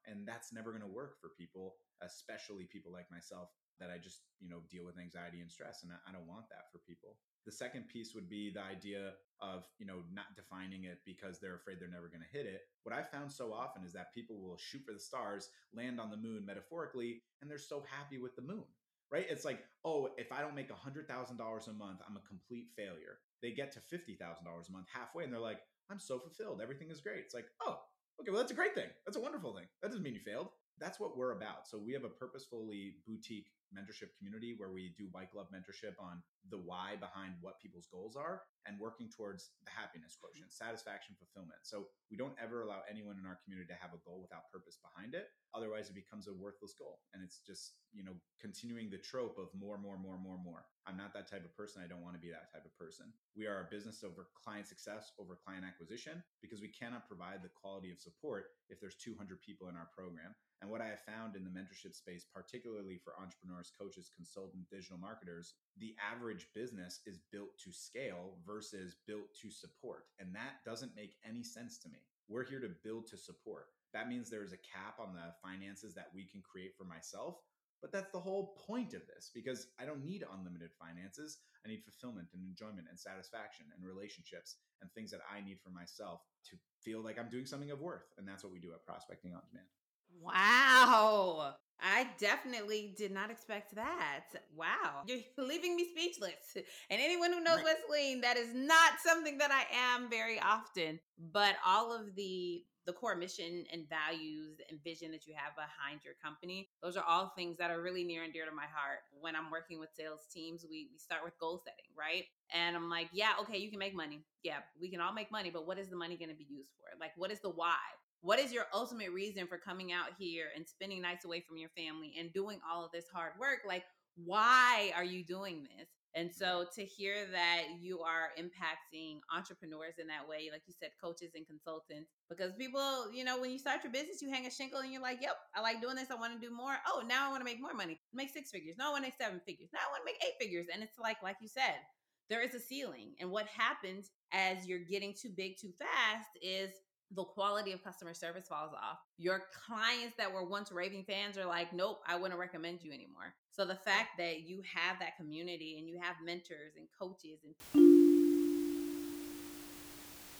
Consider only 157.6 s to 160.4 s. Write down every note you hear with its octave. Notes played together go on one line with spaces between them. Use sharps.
D4 F4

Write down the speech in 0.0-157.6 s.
And that's never going to work for people, especially people like myself that I just, you know, deal with anxiety and stress. And I don't want that for people. The second piece would be the idea of, you know, not defining it because they're afraid they're never going to hit it. What I found so often is that people will shoot for the stars, land on the moon metaphorically, and they're so happy with the moon, right? It's like, oh, if I don't make $100,000 a month, I'm a complete failure. They get to $50,000 a month halfway and they're like, I'm so fulfilled. Everything is great. It's like, oh, okay, well, that's a great thing. That's a wonderful thing. That doesn't mean you failed. That's what we're about. So we have a purposefully boutique mentorship community where we do white glove mentorship on the why behind what people's goals are and working towards the happiness mm-hmm. quotient, satisfaction, fulfillment. So we don't ever allow anyone in our community to have a goal without purpose behind it. Otherwise, it becomes a worthless goal. And it's just, you know, continuing the trope of more, more, more, more, more. I'm not that type of person. I don't want to be that type of person. We are a business over client success, over client acquisition, because we cannot provide the quality of support if there's 200 people in our program. And what I have found in the mentorship space, particularly for entrepreneurs, coaches, consultants, digital marketers, the average business is built to scale versus built to support. And that doesn't make any sense to me. We're here to build to support. That means there's a cap on the finances that we can create for myself. But that's the whole point of this because I don't need unlimited finances. I need fulfillment and enjoyment and satisfaction and relationships and things that I need for myself to feel like I'm doing something of worth. And that's what we do at Prospecting on Demand. Wow. I definitely did not expect that. Wow. You're leaving me speechless. And anyone who knows Wesleyan, that is not something that I am very often. But all of the the core mission and values and vision that you have behind your company, those are all things that are really near and dear to my heart. When I'm working with sales teams, we, we start with goal setting, right? And I'm like, yeah, okay, you can make money. Yeah, we can all make money, but what is the money going to be used for? Like, what is the why? What is your ultimate reason for coming out here and spending nights away from your family and doing all of this hard work? Like, why are you doing this? And so to hear that you are impacting entrepreneurs in that way, like you said, coaches and consultants, because people, you know, when you start your business, you hang a shingle and you're like, yep, I like doing this. I want to do more. Oh, now I want to make more money, make six figures. No, I want to make seven figures. Now I want to make eight figures. And it's like, like you said, there is a ceiling. And what happens as you're getting too big too fast is the quality of customer service falls off. Your clients that were once raving fans are like, nope, I wouldn't recommend you anymore. So the fact that you have that community and you have mentors and coaches and